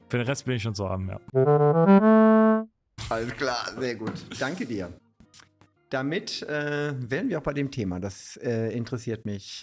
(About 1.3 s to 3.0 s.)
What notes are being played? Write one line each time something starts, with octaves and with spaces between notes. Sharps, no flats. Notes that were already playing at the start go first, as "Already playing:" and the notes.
C3
D3
D3
E3
G3
A3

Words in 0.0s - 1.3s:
Für den Rest bin ich schon zu haben, ja.